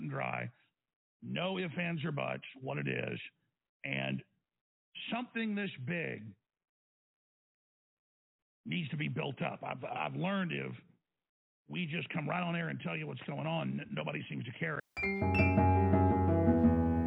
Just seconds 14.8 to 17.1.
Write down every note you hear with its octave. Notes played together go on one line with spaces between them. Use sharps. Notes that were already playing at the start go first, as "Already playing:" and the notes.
D7
G3 C7
F#2
E7
F#2 D7
F#2
G3
F#2
F#2
E3
E2
E2